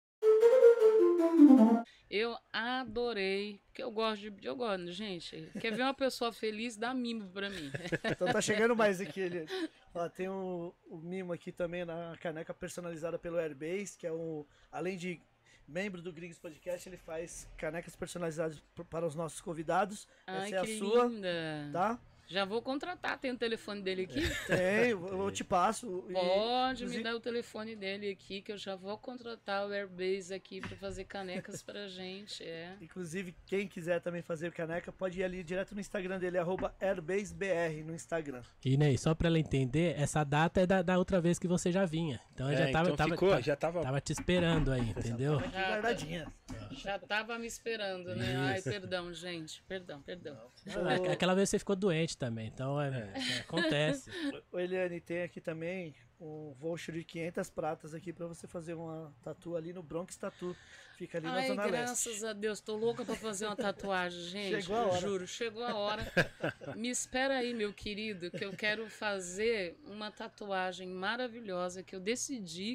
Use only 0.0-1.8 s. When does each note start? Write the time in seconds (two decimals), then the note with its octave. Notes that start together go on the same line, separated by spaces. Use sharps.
0.23 A4
0.41 A#4
0.51 C5
0.61 A#4
0.80 A4
0.99 F4
1.18 E4
1.37 D4
1.47 C4
1.57 A3
1.66 A#3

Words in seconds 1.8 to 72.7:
Eu adorei, porque eu gosto de. Eu gosto, gente. Quer ver uma pessoa feliz, dá mimo pra mim. Então tá chegando mais aqui. Ele, ó, tem o, um, um mimo aqui também na caneca personalizada pelo Airbase, que é um. Além de membro do Gringos Podcast, ele faz canecas personalizadas para os nossos convidados. Ai, Essa é a sua. Linda. Tá? Já vou contratar, tem o telefone dele aqui? Tem, eu te passo. Pode e, me dar o telefone dele aqui, que eu já vou contratar o Airbase aqui para fazer canecas pra gente. É. Inclusive, quem quiser também fazer caneca, pode ir ali direto no Instagram dele, AirbaseBR no Instagram. E Ney, só pra ela entender, essa data é da, da outra vez que você já vinha. Então eu é, já tava, então tava, ficou, tava, já tava... tava te esperando aí, entendeu? Já. Já tava me esperando, né? Isso. Ai, perdão, gente. Perdão, perdão. Não, aquela vez você ficou doente também, então é, é. é acontece. O Eliane, tem aqui também um voucher de 500 pratas aqui para você fazer uma tatu ali no Bronx Tatu. Fica ali Ai, na Zona graças Leste. a Deus, tô louca para fazer uma tatuagem, gente. Chegou a hora. Juro, chegou a hora. Me espera aí, meu querido, que eu quero fazer uma tatuagem maravilhosa que eu decidi